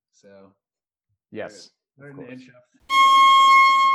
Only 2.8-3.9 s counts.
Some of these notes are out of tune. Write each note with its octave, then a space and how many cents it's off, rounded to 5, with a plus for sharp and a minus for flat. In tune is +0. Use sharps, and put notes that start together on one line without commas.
C#6 -45